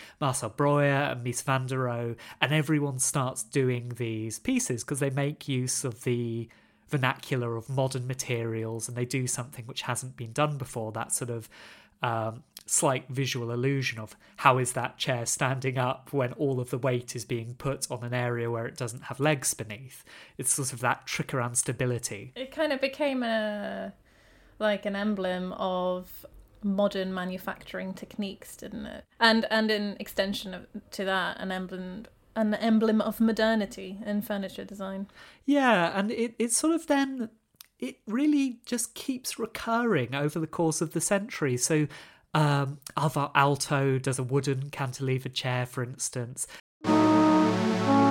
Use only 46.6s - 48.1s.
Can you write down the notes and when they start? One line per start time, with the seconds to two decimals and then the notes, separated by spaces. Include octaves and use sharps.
46.83 A2 F#3 A3 D#4
47.86 C#4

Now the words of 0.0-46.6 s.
Marcel Breuer and Mies van der Rohe, and everyone starts doing these pieces because they make use of the vernacular of modern materials and they do something which hasn't been done before. That sort of um, slight visual illusion of how is that chair standing up when all of the weight is being put on an area where it doesn't have legs beneath. It's sort of that trick around stability. It kind of became a like an emblem of modern manufacturing techniques, didn't it? And and in extension of, to that, an emblem an emblem of modernity in furniture design. Yeah, and it, it sort of then it really just keeps recurring over the course of the century. So um, Alvar Aalto does a wooden cantilever chair, for instance.